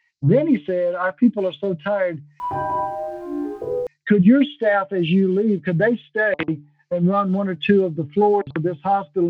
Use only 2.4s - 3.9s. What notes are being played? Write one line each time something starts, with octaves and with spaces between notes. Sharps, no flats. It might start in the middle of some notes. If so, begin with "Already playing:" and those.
Already playing: B5
D#5 G5
D#5 G5
F4
F4
D4
G#4
G#4 B4